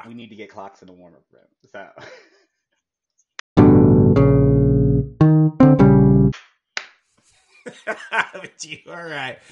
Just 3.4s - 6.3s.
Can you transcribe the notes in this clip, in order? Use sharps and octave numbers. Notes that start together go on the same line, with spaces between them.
A1 G2 B2 D3
A#1 C#3
D#3
D3 C4
A#1 C#3 G3